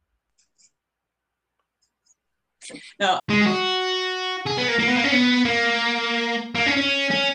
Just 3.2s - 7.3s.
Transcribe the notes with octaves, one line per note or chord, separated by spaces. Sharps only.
G#3
G#4
F#4
G#4
B3
A#3
A#3
B3
A#3
C#4
B3
A#3
A#3
C#4
C#4
C#4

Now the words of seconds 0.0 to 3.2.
No,